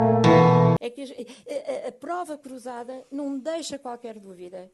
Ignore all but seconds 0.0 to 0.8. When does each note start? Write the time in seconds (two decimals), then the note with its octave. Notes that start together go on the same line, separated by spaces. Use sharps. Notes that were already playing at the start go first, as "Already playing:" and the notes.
Already playing: A#2 A3
0.24 B2 E3